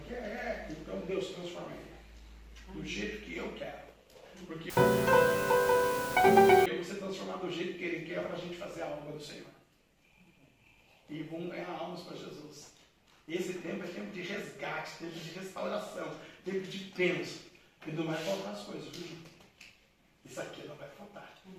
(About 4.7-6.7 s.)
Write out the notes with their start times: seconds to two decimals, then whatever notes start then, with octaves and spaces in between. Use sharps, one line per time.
4.77 D2 C3 F#3 B4
5.07 C5
5.13 B4
5.50 B4
5.69 B4
6.17 F#5
6.24 A2 F#3 G4 G5
6.37 G4 G5
6.49 F#4 F#5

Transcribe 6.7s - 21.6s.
eu vou ser transformado do jeito que ele quer para a gente fazer a obra do Senhor. E vamos ganhar almas para Jesus. Esse tempo é tempo de resgate, tempo de restauração, tempo de tempos. E não vai faltar as coisas, viu? Isso aqui não vai faltar.